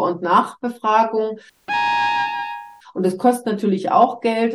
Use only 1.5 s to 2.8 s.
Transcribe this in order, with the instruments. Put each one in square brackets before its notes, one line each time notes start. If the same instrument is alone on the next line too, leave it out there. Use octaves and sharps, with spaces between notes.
[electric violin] G#5 A#5